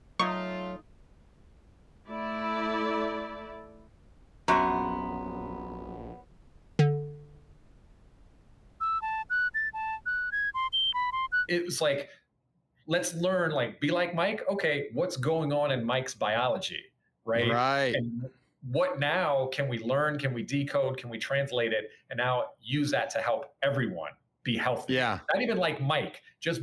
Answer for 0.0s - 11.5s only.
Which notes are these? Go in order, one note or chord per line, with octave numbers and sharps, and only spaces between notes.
F#3 A3 D#4 F4 C#6
A3 E4 D5
A#1 F#2 B3 F#4 E5 A#5 C6
D3
E6
A5
F#6
A6
A5
F#6
G#6
C6
G7
B5
C6
F#6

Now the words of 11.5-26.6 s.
It was like, let's learn, like, be like Mike. Okay, what's going on in Mike's biology, right? right. And what now can we learn? Can we decode? Can we translate it? And now use that to help everyone be healthy. yeah. Not even like Mike, just